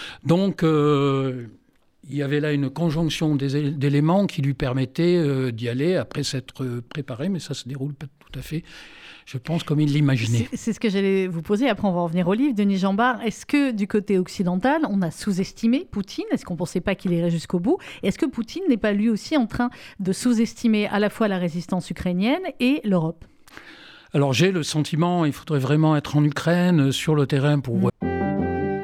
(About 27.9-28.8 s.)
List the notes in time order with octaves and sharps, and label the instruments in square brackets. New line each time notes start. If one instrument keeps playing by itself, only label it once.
[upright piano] F2 [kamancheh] G4
[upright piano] D3 G3
[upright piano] F2 [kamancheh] G4
[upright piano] D3 G3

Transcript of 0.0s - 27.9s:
Donc euh, il y avait là une conjonction d'éléments qui lui permettaient euh, d'y aller après s'être préparé, mais ça se déroule pas tout à fait je pense, comme il l'imaginait. C'est ce que j'allais vous poser. Après, on va revenir au livre. Denis Jambard, est-ce que du côté occidental, on a sous-estimé Poutine? Est-ce qu'on ne pensait pas qu'il irait jusqu'au bout? Est-ce que Poutine n'est pas lui aussi en train de sous-estimer à la fois la résistance ukrainienne et l'Europe? Alors j'ai le sentiment, il faudrait vraiment être en Ukraine euh, sur le terrain pour